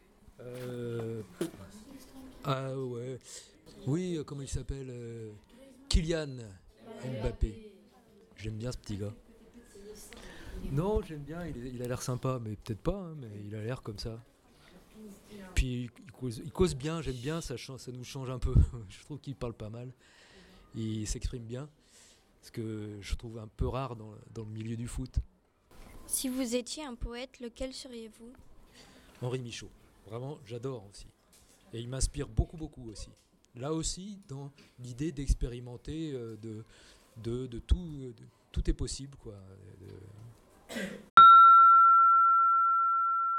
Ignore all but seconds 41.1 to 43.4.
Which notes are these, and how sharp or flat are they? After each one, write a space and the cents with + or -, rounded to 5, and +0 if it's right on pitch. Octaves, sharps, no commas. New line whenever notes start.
E6 +45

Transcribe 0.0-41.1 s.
Euh, ah ouais. Oui, euh, comment il s'appelle euh, Kylian Mbappé. J'aime bien ce petit gars. Non, j'aime bien, il a l'air sympa, mais peut-être pas, hein, mais il a l'air comme ça. Puis il cause, il cause bien, j'aime bien, ça, ça nous change un peu. je trouve qu'il parle pas mal. Il s'exprime bien, ce que je trouve un peu rare dans, dans le milieu du foot. Si vous étiez un poète, lequel seriez-vous? Henri Michaud. Vraiment, j'adore aussi. Et il m'inspire beaucoup, beaucoup aussi. Là aussi, dans l'idée d'expérimenter, euh, de, de, de tout, de- tout est possible, quoi. De-